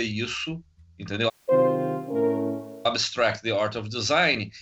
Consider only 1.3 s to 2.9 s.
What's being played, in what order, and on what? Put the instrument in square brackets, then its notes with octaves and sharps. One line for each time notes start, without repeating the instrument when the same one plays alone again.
[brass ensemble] C3 D#3 F#3 C4 F4 C5
A2 A3 C#4 A#4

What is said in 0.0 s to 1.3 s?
isso, entendeu?